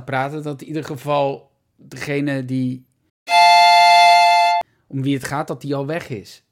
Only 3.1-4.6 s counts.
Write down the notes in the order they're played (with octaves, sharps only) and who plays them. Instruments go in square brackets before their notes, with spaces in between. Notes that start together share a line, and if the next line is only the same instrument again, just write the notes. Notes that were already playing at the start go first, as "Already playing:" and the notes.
[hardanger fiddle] F5 A5